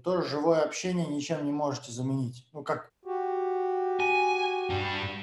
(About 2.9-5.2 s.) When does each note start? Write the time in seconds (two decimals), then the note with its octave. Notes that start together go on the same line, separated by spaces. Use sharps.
3.05 F#4 G4
4.00 G#5
4.70 G2 D4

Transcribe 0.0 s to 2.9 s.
тоже живое общение ничем не можете заменить. Ну, как